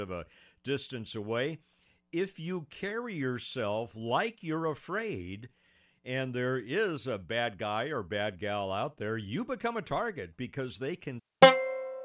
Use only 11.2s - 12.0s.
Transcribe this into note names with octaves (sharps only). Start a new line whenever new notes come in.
C4